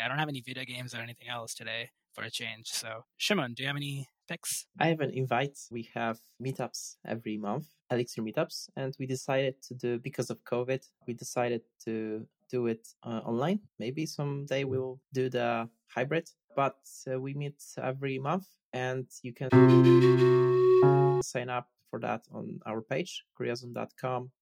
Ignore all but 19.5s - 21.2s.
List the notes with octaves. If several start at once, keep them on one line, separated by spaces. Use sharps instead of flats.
C3 F#4
F4
F4
F#4
F#4
C#3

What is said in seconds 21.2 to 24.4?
sign up for that on our page, curiosum.com.